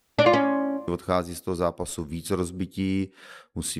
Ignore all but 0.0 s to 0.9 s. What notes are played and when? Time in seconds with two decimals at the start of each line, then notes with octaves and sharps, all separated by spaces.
0.19 D4
0.26 F4
0.33 C#4